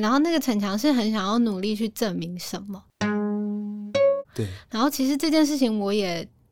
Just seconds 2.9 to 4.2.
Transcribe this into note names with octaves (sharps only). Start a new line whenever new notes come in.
G#3
C#5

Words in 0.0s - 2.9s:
然后那个逞强是很想要努力去证明什么？